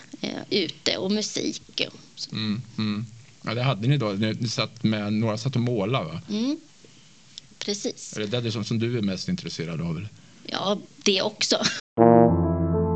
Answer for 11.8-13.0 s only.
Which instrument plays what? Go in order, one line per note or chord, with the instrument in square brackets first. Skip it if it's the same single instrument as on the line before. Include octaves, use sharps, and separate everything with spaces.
[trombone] A#2 [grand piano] E3
[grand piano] E3
F2
E4
E3
A3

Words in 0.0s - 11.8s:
ute och musik. Mm, mm. Ja, det hade ni då. Ni satt med, några satt och målade va? Precis. Är det det som, som du är mest intresserad av? Eller? Ja, det också.